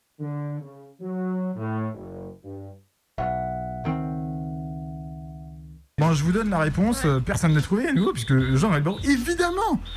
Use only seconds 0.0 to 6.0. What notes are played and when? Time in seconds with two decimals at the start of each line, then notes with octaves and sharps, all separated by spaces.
0.19 D3
0.60 C#3
1.00 F#3
1.55 A2
1.94 F#1
2.43 G2
3.18 B1 E5 F#5
3.84 C#2 D#3 C4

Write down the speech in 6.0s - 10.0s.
Bon, je vous donne la réponse. euh, Personne ne l'a trouvé à nouveau, puisque Jean-Noël Barrot, évidemment,